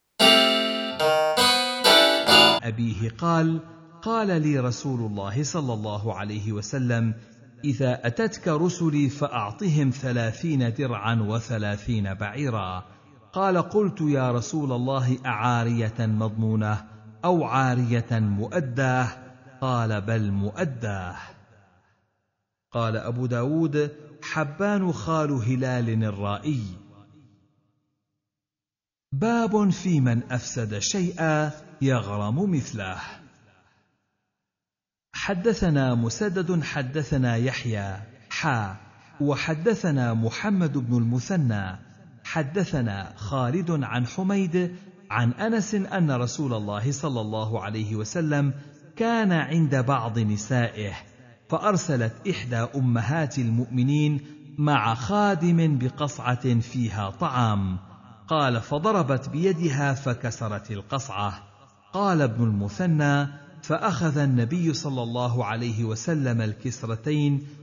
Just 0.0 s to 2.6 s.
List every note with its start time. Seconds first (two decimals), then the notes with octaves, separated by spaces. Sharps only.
0.20 A3 C4 F4 G4 A4
1.00 D#3
1.37 B3 C5 B5 C#6 D#6
1.84 C#4 D4 E4 G4 A4 B4
2.27 A1 D4 F#4 G#4 F5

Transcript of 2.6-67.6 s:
أبيه قال قال لي رسول الله صلى الله عليه وسلم إذا أتتك رسلي فأعطهم ثلاثين درعا وثلاثين بعيرا. قال قلت يا رسول الله أعارية مضمونة أو عارية مؤداة؟ قال بل مؤداة. قال أبو داود حبان خال هلال الرائي. باب في من أفسد شيئا يغرم مثله. حدثنا مسدد حدثنا يحيى حا وحدثنا محمد بن المثنى حدثنا خالد عن حميد عن أنس أن رسول الله صلى الله عليه وسلم كان عند بعض نسائه فأرسلت إحدى أمهات المؤمنين مع خادم بقصعة فيها طعام قال فضربت بيدها فكسرت القصعة قال ابن المثنى فأخذ النبي صلى الله عليه وسلم الكسرتين